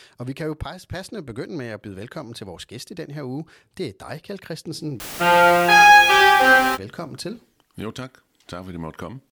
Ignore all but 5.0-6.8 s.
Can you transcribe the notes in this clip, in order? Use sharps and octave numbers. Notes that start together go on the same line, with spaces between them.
F3
G#5
G4
C4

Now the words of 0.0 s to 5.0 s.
Og vi kan jo passende begynde med at byde velkommen til vores gæst i den her uge. Det er dig, Kjeld Christensen.